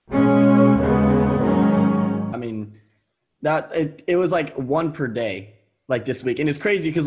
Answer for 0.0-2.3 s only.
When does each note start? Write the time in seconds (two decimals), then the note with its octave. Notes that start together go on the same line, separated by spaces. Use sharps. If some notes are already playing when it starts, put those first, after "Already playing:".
0.11 B2 G#3 C#4
0.75 D#2 C#3 G#3 B3
1.39 G#2 D#3 F#3 C#4